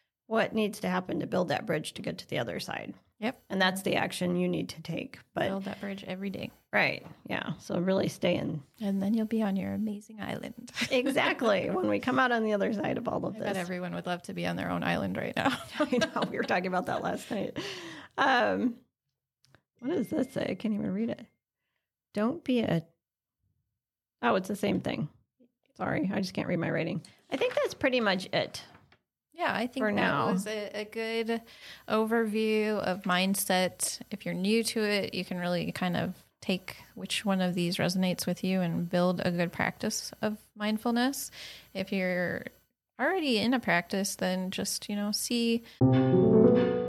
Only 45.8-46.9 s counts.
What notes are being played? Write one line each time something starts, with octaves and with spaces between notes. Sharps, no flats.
C3
F#3
A3
A3
B3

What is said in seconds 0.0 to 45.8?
what needs to happen to build that bridge to get to the other side Yep. and that's the action you need to take but Build that bridge every day. right yeah so really stay in And then you'll be on your amazing island. exactly when we come out on the other side of all of I bet this everyone would love to be on their own island right now. I know we were talking about that last night. Um, what does this say? I can't even read it. Don't be a. Oh, it's the same thing. Sorry, I just can't read my writing. I think that's pretty much it. Yeah, I think For that now. was a, a good overview of mindset. If you're new to it, you can really kind of take which one of these resonates with you and build a good practice of mindfulness. If you're already in a practice, then just, you know, see